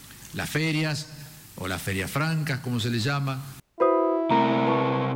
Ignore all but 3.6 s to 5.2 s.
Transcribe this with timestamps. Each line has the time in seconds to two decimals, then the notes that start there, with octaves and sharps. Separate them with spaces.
3.80 E4 F#4 B4 C5 B5 D#6
4.30 C3 A3 C4 A#4 A#5
4.67 B4 A5 C#6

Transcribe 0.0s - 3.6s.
Las ferias o las ferias francas, como se les llama,